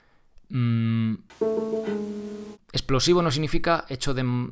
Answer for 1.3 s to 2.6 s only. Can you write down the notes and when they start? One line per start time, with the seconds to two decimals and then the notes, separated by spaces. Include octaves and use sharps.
1.41 A3
1.57 A3
1.72 A3
1.87 G#3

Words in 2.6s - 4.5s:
explosivo no significa hecho